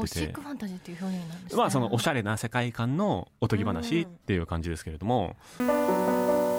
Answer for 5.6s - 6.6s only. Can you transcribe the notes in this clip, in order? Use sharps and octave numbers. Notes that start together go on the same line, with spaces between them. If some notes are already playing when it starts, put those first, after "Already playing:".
Already playing: B3
D4
F#3
B3
D4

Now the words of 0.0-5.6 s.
ゴシックファンタジーっていう表現なんですね。まあそのおしゃれな世界観のおとぎ話っていう感じですけれども、